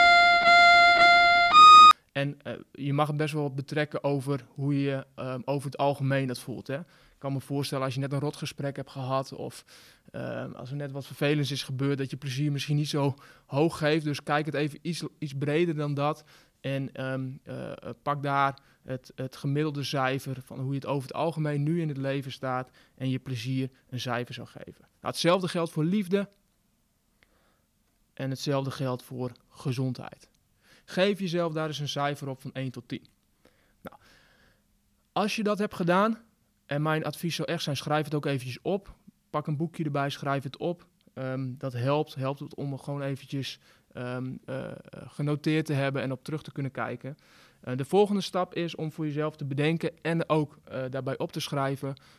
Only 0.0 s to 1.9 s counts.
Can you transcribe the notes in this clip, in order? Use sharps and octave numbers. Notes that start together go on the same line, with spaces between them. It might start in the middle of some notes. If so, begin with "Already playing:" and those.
Already playing: F5
F5
F5
D#6